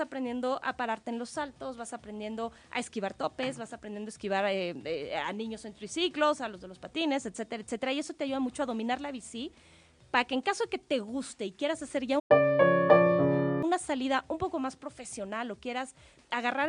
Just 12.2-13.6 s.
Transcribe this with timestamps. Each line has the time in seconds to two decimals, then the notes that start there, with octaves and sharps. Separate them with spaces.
12.30 C#3 D5
12.59 F3 C#5
12.89 F3 D5
13.18 C#3